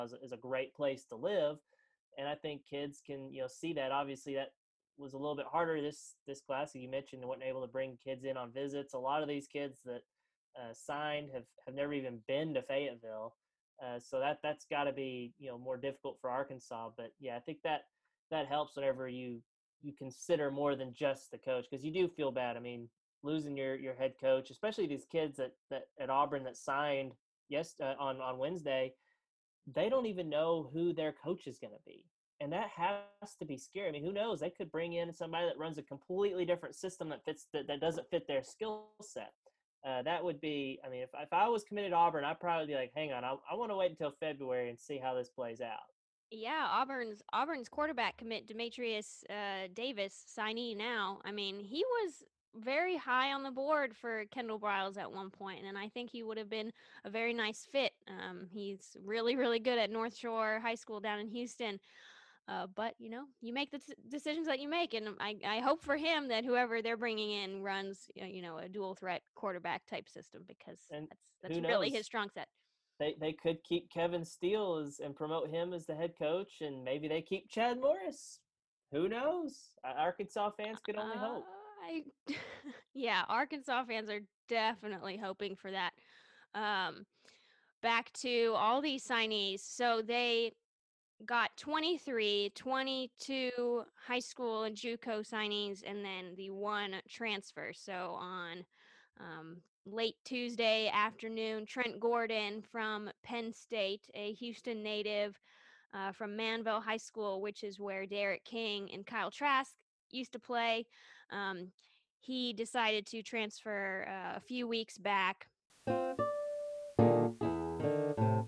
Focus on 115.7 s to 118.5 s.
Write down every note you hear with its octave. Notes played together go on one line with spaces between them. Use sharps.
C4 F4
D5
A#2 D3 D#3 G3 A#3 G#4
E2 E4 G#4
D3 D#3
A2 C3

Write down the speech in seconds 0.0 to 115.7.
is, is a great place to live, and I think kids can you know see that. Obviously, that was a little bit harder this this class. You mentioned wasn't able to bring kids in on visits. A lot of these kids that uh, signed have have never even been to Fayetteville, uh, so that that's got to be you know more difficult for Arkansas. But yeah, I think that that helps whenever you you consider more than just the coach because you do feel bad. I mean, losing your your head coach, especially these kids that that at Auburn that signed yes uh, on on Wednesday, they don't even know who their coach is going to be, and that has to be scary. I mean, who knows? They could bring in somebody that runs a completely different system that fits that, that doesn't fit their skill set. Uh, that would be, I mean, if, if I was committed to Auburn, I'd probably be like, hang on, I, I want to wait until February and see how this plays out. Yeah, Auburn's Auburn's quarterback commit Dematrius uh, Davis signee now. I mean, he was very high on the board for Kendall Briles at one point, and I think he would have been a very nice fit. Um, he's really, really good at North Shore High School down in Houston. Uh, but you know, you make the t- decisions that you make, and I, I hope for him that whoever they're bringing in runs, you know, a dual threat quarterback type system because and that's that's really his strong set they they could keep Kevin Steele as, and promote him as the head coach, and maybe they keep Chad Morris. Who knows? Arkansas fans could only uh, hope. I, yeah, Arkansas fans are definitely hoping for that. Um, back to all these signees. So they got 23, 22 high school and JUCO signings, and then the one transfer. So on um, late Tuesday afternoon. Trent Gordon from Penn State, a Houston native uh, from Manvel High School, which is where D'Eriq King and Kyle Trask used to play. Um, he decided to transfer uh, a few weeks back